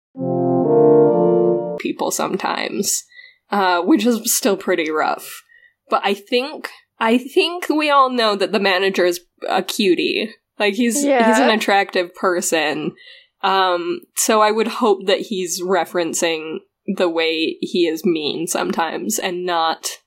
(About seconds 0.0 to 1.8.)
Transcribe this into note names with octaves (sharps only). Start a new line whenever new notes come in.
C3 F3 C4
D3 A3 D4 F4 A#4
F3 A#3 F4 A4 D5